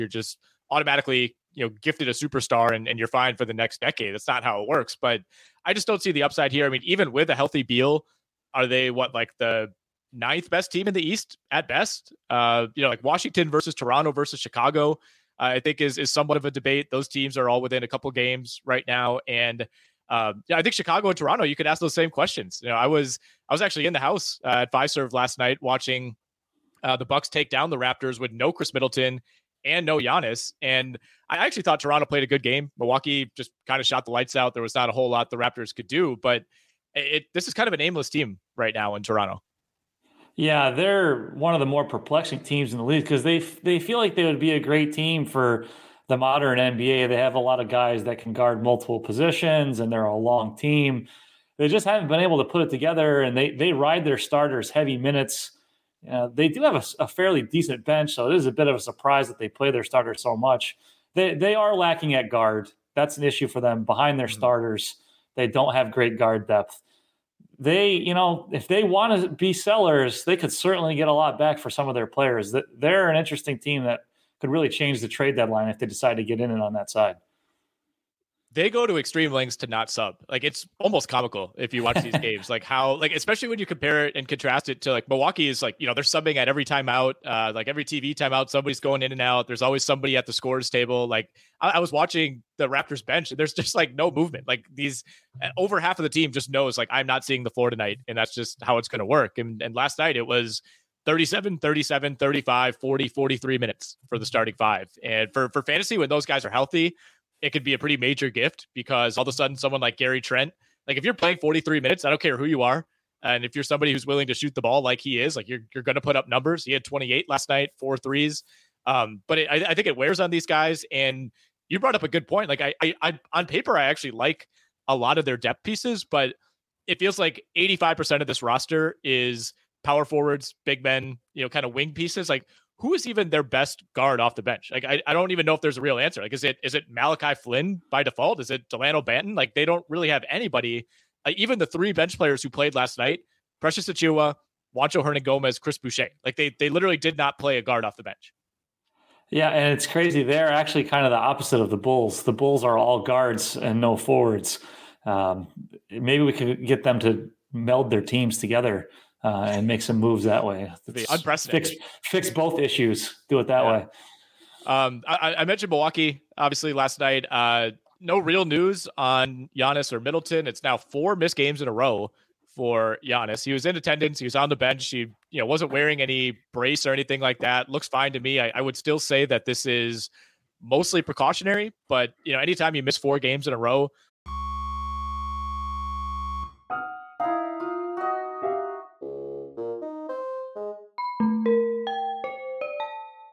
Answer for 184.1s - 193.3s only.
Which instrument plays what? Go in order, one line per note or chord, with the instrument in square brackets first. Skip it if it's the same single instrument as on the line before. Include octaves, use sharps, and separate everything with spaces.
[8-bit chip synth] C#2 C#6
[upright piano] F#5 D#6 F6
[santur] D#4 E4 [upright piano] F5
[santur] F4
F#4 D#5
[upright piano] G4 E5 F5
[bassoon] C#2
A#2
D#4
C5
G#3
[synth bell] B5
A3
A#4
G5
C5
D5
A5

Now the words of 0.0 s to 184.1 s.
you're just automatically you know gifted a superstar and, and you're fine for the next decade. That's not how it works. But I just don't see the upside here. I mean, even with a healthy Beal, are they what like the ninth best team in the East at best? Uh, you know, like Washington versus Toronto versus Chicago. I think is is somewhat of a debate. Those teams are all within a couple games right now, and um, yeah, I think Chicago and Toronto. You could ask those same questions. You know, I was I was actually in the house uh, at Fiserv last night watching uh, the Bucks take down the Raptors with no Khris Middleton and no Giannis, and I actually thought Toronto played a good game. Milwaukee just kind of shot the lights out. There was not a whole lot the Raptors could do, but it, this is kind of an aimless team right now in Toronto. Yeah, they're one of the more perplexing teams in the league because they they feel like they would be a great team for the modern NBA. They have a lot of guys that can guard multiple positions, and they're a long team. They just haven't been able to put it together, and they they ride their starters heavy minutes. Uh, they do have a, a, fairly decent bench, so it is a bit of a surprise that they play their starters so much. They they are lacking at guard. That's an issue for them behind their mm-hmm. starters. They don't have great guard depth they, you know, if they want to be sellers, they could certainly get a lot back for some of their players. That they're an interesting team that could really change the trade deadline if they decide to get in it on that side. They go to extreme lengths to not sub. Like it's almost comical if you watch these games. Like how, like especially when you compare it and contrast it to like Milwaukee is like you know they're subbing at every timeout, uh, like every TV timeout, somebody's going in and out. There's always somebody at the scores table. Like I, I was watching the Raptors bench, and there's just like no movement. Like these uh, over half of the team just knows like I'm not seeing the floor tonight, and that's just how it's going to work. And and last night it was 37, 37, 35, 40, 43 minutes for the starting five. And for, for fantasy, when those guys are healthy, it could be a pretty major gift because all of a sudden someone like Gary Trent, like if you're playing 43 minutes, I don't care who you are. And if you're somebody who's willing to shoot the ball like he is, like you're, you're going to put up numbers. He had 28 last night, four threes. Um, but it, I, I think it wears on these guys. And you brought up a good point. Like I, I, I, on paper, I actually like a lot of their depth pieces, but it feels like 85% of this roster is power forwards, big men, you know, kind of wing pieces. Like who is even their best guard off the bench? Like, I, I don't even know if there's a real answer. Like, is it is it Malachi Flynn by default? Is it Dalano Banton? Like, they don't really have anybody. Uh, even the three bench players who played last night, Precious Achiuwa, Juancho Hernangomez, Chris Boucher. Like, they they literally did not play a guard off the bench. Yeah, and it's crazy. They're actually kind of the opposite of the Bulls. The Bulls are all guards and no forwards. Um, maybe we could get them to meld their teams together uh, and make some moves that way. unprecedented. Fix, fix both issues. Do it that yeah. way. Um, I, I, mentioned Milwaukee obviously last night. Uh, no real news on Giannis or Middleton. It's now four missed games in a row for Giannis. He was in attendance. He was on the bench. He you know wasn't wearing any brace or anything like that. Looks fine to me. I, I would still say that this is mostly precautionary, but you know anytime you miss four games in a row